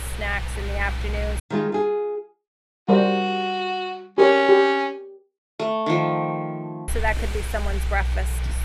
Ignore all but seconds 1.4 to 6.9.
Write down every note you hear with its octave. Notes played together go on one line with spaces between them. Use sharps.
D#3 G#3 F4
F4 G#4
G3 F#4 A#4 C5
C#4 G4 A#4 C#5
G4
A3
D#3 F3